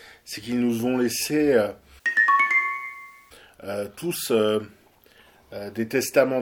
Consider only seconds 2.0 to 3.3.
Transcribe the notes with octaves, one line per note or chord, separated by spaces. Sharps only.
A#6
A6
C#6
C#7
C7